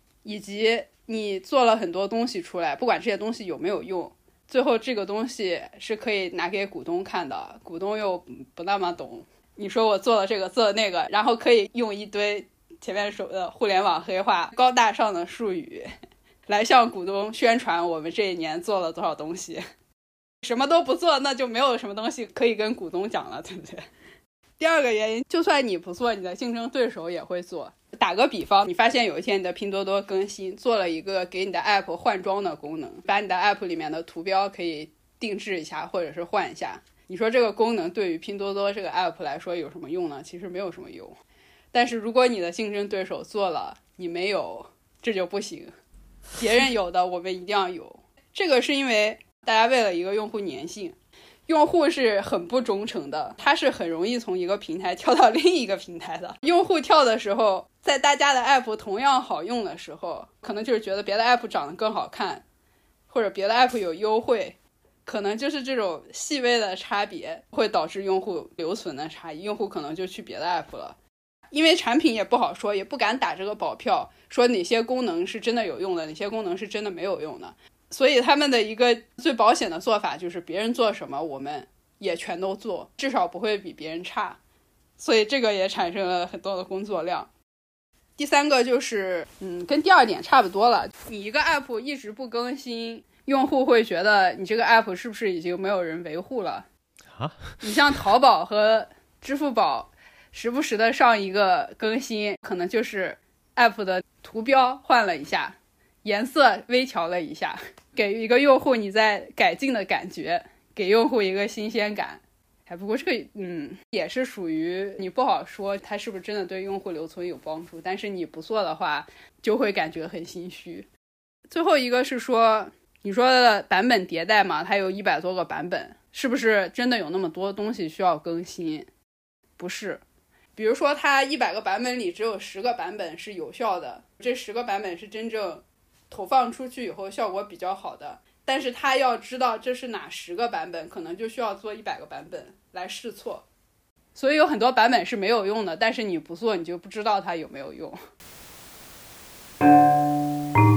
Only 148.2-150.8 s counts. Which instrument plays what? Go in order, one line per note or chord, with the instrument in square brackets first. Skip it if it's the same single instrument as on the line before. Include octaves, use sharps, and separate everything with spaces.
[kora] D3 C5
[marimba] A2 D#4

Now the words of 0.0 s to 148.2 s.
以及你做了很多东西出来，不管这些东西有没有用，最后这个东西是可以拿给股东看的，股东又不那么懂。你说我做了这个，做了那个，然后可以用一堆前面说的互联网黑话、高大上的术语，来向股东宣传我们这一年做了多少东西。什么都不做，那就没有什么东西可以跟股东讲了，对不对？第二个原因，就算你不做，你的竞争对手也会做。打个比方，你发现有一天你的拼多多更新做了一个给你的 app 换装的功能，把你的 app 里面的图标可以定制一下，或者是换一下。你说这个功能对于拼多多这个 app 来说有什么用呢？其实没有什么用。但是如果你的竞争对手做了，你没有，这就不行。别人有的，我们一定要有。这个是因为大家为了一个用户粘性。用户是很不忠诚的，他是很容易从一个平台跳到另一个平台的。用户跳的时候，在大家的 app 同样好用的时候，可能就是觉得别的 app 长得更好看，或者别的 app 有优惠，可能就是这种细微的差别会导致用户留存的差异。用户可能就去别的 app 了，因为产品也不好说，也不敢打这个保票，说哪些功能是真的有用的，哪些功能是真的没有用的。所以他们的一个最保险的做法就是别人做什么，我们也全都做，至少不会比别人差。所以这个也产生了很多的工作量。第三个就是，嗯，跟第二点差不多了。你一个 app 一直不更新，用户会觉得你这个 app 是不是已经没有人维护了？啊？你像淘宝和支付宝，时不时的上一个更新，可能就是 app 的图标换了一下，颜色微调了一下。给一个用户你在改进的感觉，给用户一个新鲜感。哎，不过这个嗯也是属于你不好说它是不是真的对用户留存有帮助，但是你不做的话就会感觉很心虚。最后一个是说你说的版本迭代嘛，它有一百多个版本，是不是真的有那么多东西需要更新？不是，比如说它一百个版本里只有十个版本是有效的，这十个版本是真正。投放出去以后效果比较好的，但是他要知道这是哪十个版本，可能就需要做一百个版本来试错，所以有很多版本是没有用的，但是你不做你就不知道它有没有用。